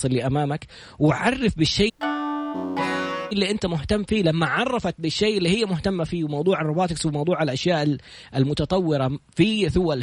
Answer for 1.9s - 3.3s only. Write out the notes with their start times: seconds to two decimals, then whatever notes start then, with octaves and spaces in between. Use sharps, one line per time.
2.01 A3 D4 F#5
2.54 F#2 D#4
2.77 E3 F#3 B3 C#4 B4